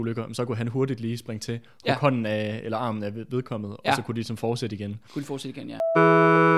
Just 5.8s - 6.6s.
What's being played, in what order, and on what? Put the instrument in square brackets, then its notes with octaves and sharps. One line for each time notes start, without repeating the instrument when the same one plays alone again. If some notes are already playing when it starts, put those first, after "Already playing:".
Already playing: [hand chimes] E5
[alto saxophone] E3 [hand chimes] G#4
[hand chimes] B4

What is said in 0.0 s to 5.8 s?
ulykker, så kunne han hurtigt lige springe til, Ja. hånden af, eller armen af ved- vedkommet, Ja. og så kunne de ligesom fortsætte igen. Kunne de fortsætte igen, ja.